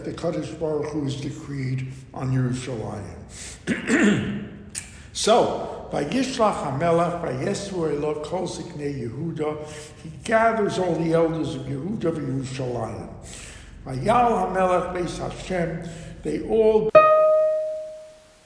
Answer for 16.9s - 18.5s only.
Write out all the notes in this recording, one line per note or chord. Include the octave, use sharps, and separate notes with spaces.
D#5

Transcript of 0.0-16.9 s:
the Kadosh Baruch Hu has decreed on Yerushalayim. so, by Yishlach HaMelech, by Yesu Elov Kol Ziknei Yehuda, he gathers all the elders of Yehuda of Yerushalayim. By Yal HaMelech Beis Hashem, they all